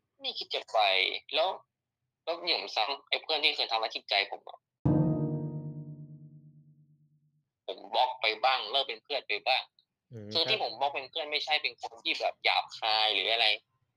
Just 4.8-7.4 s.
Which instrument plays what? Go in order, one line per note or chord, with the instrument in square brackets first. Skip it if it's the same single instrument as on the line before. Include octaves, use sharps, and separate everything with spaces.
[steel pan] D3 D#3 F3 A#3 D4 D#4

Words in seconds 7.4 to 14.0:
ผมบล็อกไปบ้างเลิกเป็นเพื่อนไปบ้างอืมคือครัที่บผมบล็อกเป็นเพื่อนไม่ใช่เป็นคนที่แบบหยาบคายหรืออะไร